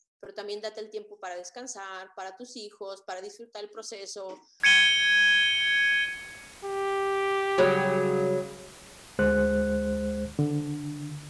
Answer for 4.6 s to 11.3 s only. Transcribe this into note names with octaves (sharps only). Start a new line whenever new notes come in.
G#6 C#7 D#7 G7
G4
C#3 F#3 G3
D2 G#3 C5 F#6
D3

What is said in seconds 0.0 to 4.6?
pero también date el tiempo para descansar, para tus hijos, para disfrutar el proceso,